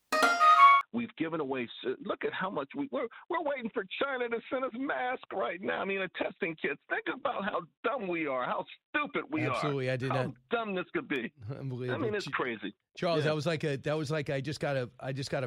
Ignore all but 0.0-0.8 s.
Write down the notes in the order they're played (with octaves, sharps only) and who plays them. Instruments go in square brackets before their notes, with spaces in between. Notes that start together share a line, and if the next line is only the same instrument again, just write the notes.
[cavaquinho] D#5
F5
[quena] D#6
C#6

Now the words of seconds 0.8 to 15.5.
We've given away. Look at how much we we're we're waiting for China to send us masks right now. I mean, a testing kits. Think about how dumb we are. How stupid we Absolutely, are. Absolutely, I did how not. dumb this could be. Unbelievable. I mean, it's crazy. Charles, yeah. that was like a that was like I just got a I just got a